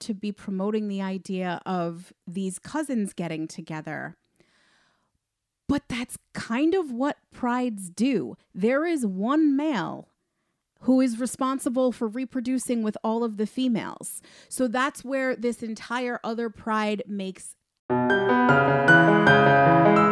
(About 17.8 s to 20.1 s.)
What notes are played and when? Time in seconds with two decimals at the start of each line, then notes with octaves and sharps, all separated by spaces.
17.90 B2
18.10 G3 G6
18.29 B3
18.49 C#3 F6
18.68 C#3
18.88 E3 F#6
19.07 G#3
19.27 C#3 G6
19.46 C#3
19.66 E3
19.85 G#3
19.96 E6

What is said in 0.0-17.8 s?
to be promoting the idea of these cousins getting together. But that's kind of what prides do. There is one male who is responsible for reproducing with all of the females. So that's where this entire other pride makes